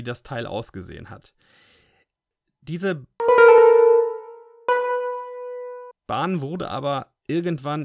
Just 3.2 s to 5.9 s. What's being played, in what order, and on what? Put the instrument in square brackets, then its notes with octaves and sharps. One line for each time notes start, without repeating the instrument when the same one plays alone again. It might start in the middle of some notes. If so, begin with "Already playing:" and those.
Already playing: [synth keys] A#4
B4
A#4
A4
A#4
B4